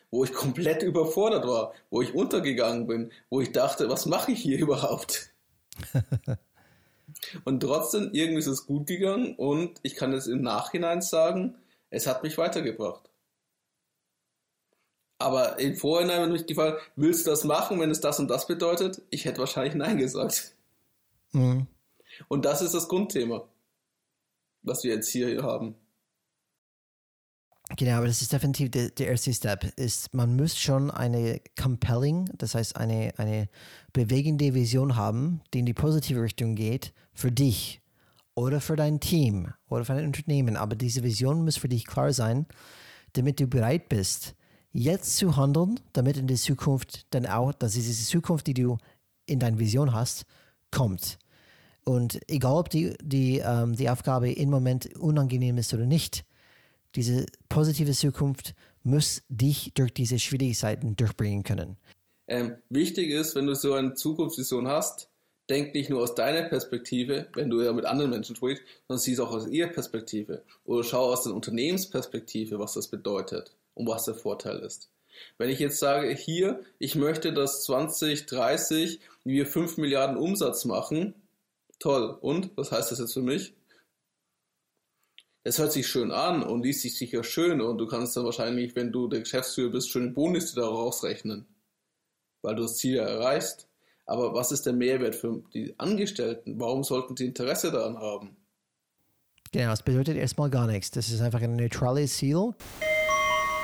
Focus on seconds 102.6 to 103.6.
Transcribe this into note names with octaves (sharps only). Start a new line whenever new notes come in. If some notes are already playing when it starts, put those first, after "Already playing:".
D#5 C7
C#6 C7
B5